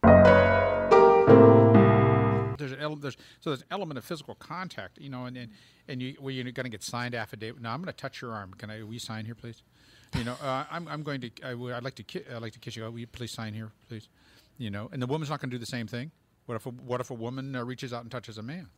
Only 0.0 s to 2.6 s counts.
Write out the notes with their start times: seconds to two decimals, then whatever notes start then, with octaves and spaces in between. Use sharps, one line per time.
0.04 F#1 D#5
0.25 B4 C#5
0.91 G4 A#4 D6
1.27 A2 C3 A#3 C4
1.74 C2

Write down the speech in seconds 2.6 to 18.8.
There's an ele- there's so there's an element of physical contact, you know, and and, and you well, you're going to get signed affidavit. Now I'm going to touch your arm. Can I? Will you sign here, please? You know, uh, I'm I'm going to. I would, I'd like to. Ki- I'd like to kiss you. Will you please sign here, please? You know, and the woman's not going to do the same thing. What if a, what if a woman uh, reaches out and touches a man?